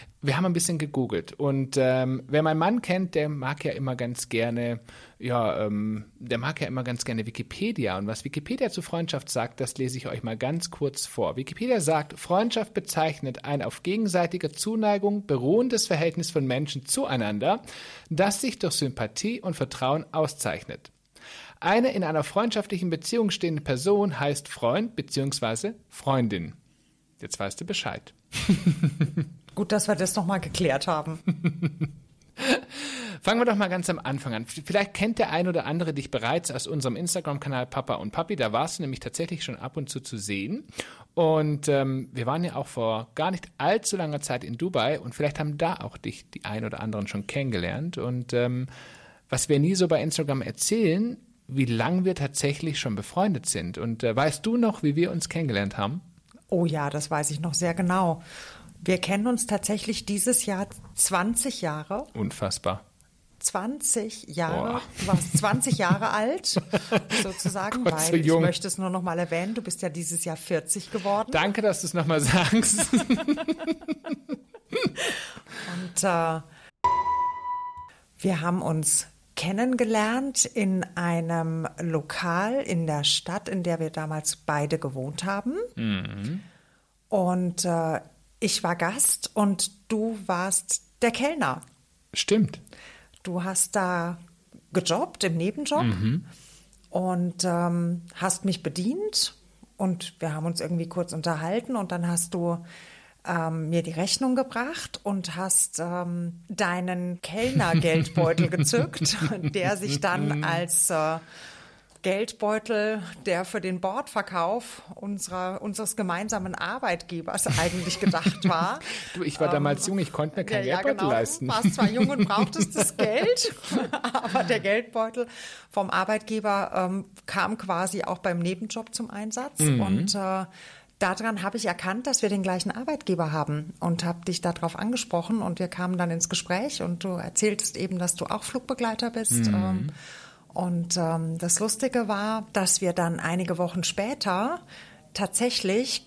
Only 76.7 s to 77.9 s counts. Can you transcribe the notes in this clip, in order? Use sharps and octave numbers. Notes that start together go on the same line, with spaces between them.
B5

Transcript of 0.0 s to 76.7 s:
wir haben ein bisschen gegoogelt und ähm, wer meinen Mann kennt, der mag ja immer ganz gerne, ja, ähm, der mag ja immer ganz gerne Wikipedia und was Wikipedia zu Freundschaft sagt, das lese ich euch mal ganz kurz vor. Wikipedia sagt, Freundschaft bezeichnet ein auf gegenseitiger Zuneigung beruhendes Verhältnis von Menschen zueinander, das sich durch Sympathie und Vertrauen auszeichnet. Eine in einer freundschaftlichen Beziehung stehende Person heißt Freund bzw. Freundin. Jetzt weißt du Bescheid. Gut, dass wir das nochmal geklärt haben. Fangen wir doch mal ganz am Anfang an. Vielleicht kennt der ein oder andere dich bereits aus unserem Instagram-Kanal Papa und Papi. Da warst du nämlich tatsächlich schon ab und zu zu sehen. Und ähm, wir waren ja auch vor gar nicht allzu langer Zeit in Dubai und vielleicht haben da auch dich die ein oder anderen schon kennengelernt. Und ähm, was wir nie so bei Instagram erzählen, wie lang wir tatsächlich schon befreundet sind. Und äh, weißt du noch, wie wir uns kennengelernt haben? Oh ja, das weiß ich noch sehr genau. Wir kennen uns tatsächlich dieses Jahr 20 Jahre. Unfassbar. 20 Jahre, Boah. du warst 20 Jahre alt, sozusagen, Gott, so ich möchte es nur noch mal erwähnen, du bist ja dieses Jahr 40 geworden. Danke, dass du es noch mal sagst. Und äh,